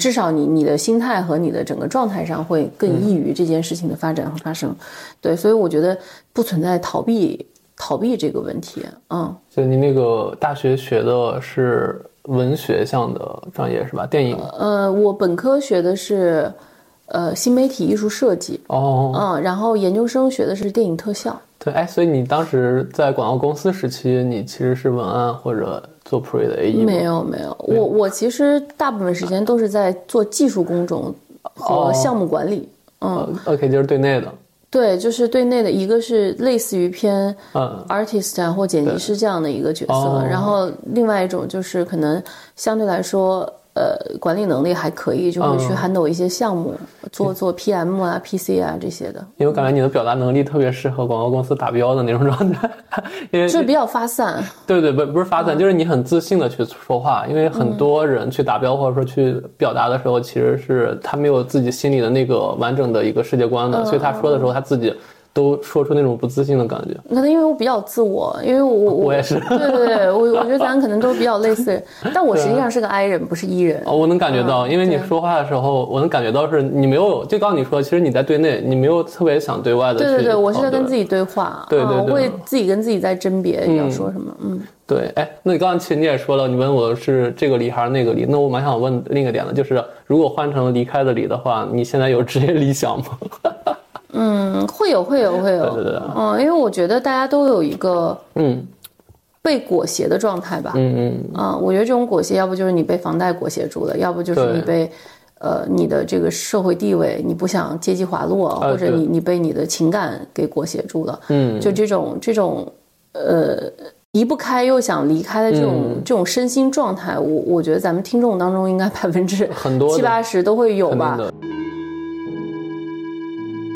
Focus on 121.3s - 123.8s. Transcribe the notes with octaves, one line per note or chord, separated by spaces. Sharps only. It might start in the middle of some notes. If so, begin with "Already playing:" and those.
Already playing: D#2 D#3 G#3
E4
D#4
E4
E4
D#3 G#3 B3
A2 E3 G#3 B3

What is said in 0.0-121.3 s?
至少你你的心态和你的整个状态上会更易于这件事情的发展和发生。对，所以我觉得不存在逃避。逃避这个问题，嗯，就你那个大学学的是文学向的专业是吧？电影？呃，我本科学的是，呃，新媒体艺术设计，哦，嗯，然后研究生学的是电影特效。对，哎，所以你当时在广告公司时期，你其实是文案或者做 pre 的 AE 没有没有，我我其实大部分时间都是在做技术工种。和项目管理。嗯，OK，就是对内的。对，就是对内的一个是类似于偏 artist 啊或剪辑师这样的一个角色，然后另外一种就是可能 相对来说。呃，管理能力还可以，就会去 handle 一些项目，做做 PM 啊、PC 啊这些的。因为我感觉你的表达能力特别适合广告公司打标的那种状态，因为就比较发散。对对，不不是发散，就是你很自信的去说话。因为很多人去打标或者说去表达的时候，其实是他没有自己心里的那个完整的一个世界观的，所以他说的时候他自己。都说出那种不自信的感觉，可能因为我比较自我，因为我我也是，对对对，我 我觉得咱可能都比较类似，但我实际上是个 I 人，不是 E 人。哦，我能感觉到，因为你说话的时候，我能感觉到是你没有，就刚你说，其实你在对内，你没有特别想对外的。对对对，我是在跟自己对话，对对对，我会自己跟自己在甄别要说什么。嗯，对，哎，那你刚刚其实你也说了，你问我是这个离还是那个离，那我蛮想问另一个点的，就是如果换成离开的离的话，你现在有职业理想吗？嗯，会有，会有，会有。对对对。嗯，因为我觉得大家都有一个嗯被裹挟的状态吧。嗯嗯。啊，我觉得这种裹挟，要不就是你被房贷裹挟住了，要不就是你被呃你的这个社会地位，你不想阶级滑落，或者你你被你的情感给裹挟住了。嗯。就这种这种呃离不开又想离开的这种这种身心状态，我我觉得咱们听众当中应该百分之很多七八十都会有吧。